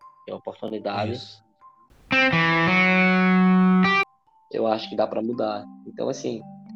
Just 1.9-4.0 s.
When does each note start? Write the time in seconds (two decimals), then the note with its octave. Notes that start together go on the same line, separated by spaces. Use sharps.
2.12 C4
2.33 E3
2.67 F#3
3.84 G4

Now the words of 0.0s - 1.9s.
É oportunidade. Isso.